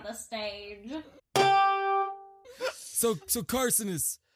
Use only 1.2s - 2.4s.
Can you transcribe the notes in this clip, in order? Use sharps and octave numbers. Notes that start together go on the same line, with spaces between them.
G4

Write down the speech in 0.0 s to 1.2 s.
the stage.